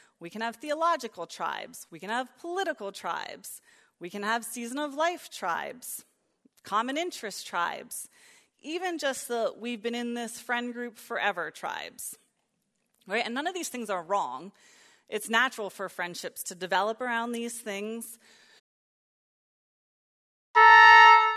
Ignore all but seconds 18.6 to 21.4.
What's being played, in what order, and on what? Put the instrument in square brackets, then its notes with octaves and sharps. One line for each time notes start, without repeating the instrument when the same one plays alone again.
[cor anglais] A4 [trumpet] A#5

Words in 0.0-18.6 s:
We can have theological tribes, we can have political tribes, we can have season of life tribes, common interest tribes, even just the we've been in this friend group forever tribes. Right? And none of these things are wrong. It's natural for friendships to develop around these things,